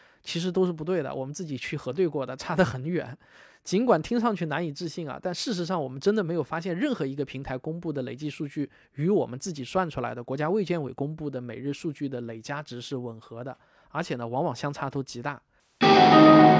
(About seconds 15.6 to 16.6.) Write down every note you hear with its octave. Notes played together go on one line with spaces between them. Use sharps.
D#3 A3 C4 G4
F#4
D#4
D#4
F#4